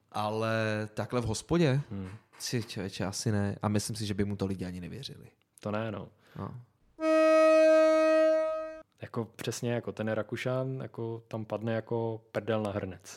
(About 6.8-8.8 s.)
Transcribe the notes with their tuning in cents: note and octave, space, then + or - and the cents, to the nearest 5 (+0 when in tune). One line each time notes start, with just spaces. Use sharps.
D#4 +30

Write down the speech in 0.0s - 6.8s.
Ale takhle v hospodě, hmm. si člověče asi ne. A myslím si, že by mu to lidi ani nevěřili. To ne, no. No.